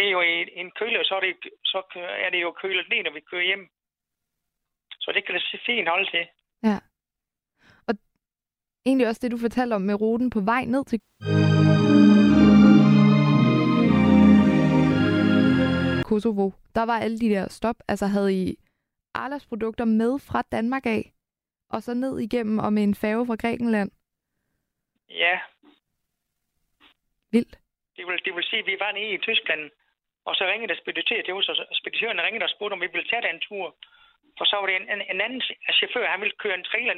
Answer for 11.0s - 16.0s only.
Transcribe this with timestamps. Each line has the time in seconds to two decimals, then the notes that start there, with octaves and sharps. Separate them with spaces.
11.19 G#2 D#3 G#3 D#4 D#6 G6
11.72 A#2 G#3 D4
12.23 D#2 D3 G#3 C4 D#4 D6 F6
12.76 D3 G#3 D4 C6 D#6
13.28 C3 F3 A#3 D#4
13.80 F2 D3 F3 G#3 C4 A#5 D6
14.33 D#2 D#3 G3 C4 D#4
14.84 G#2 F3 G#3 C4 D#4 F6 G#6
15.37 F2 C3 F3 C4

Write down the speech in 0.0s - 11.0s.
er jo en, en køle, så er, det, så er det jo kølet ned, når vi kører hjem. Så det kan det se fint holde til. Ja. Og egentlig også det, du fortalte om med ruten på vej ned til